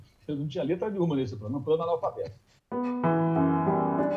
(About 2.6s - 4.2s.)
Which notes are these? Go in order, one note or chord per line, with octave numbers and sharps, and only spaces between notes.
B3
E3
F#2
G3
D4